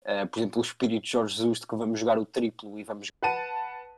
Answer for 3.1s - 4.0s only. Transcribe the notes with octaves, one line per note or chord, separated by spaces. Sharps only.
B4 F#5 A5 D#7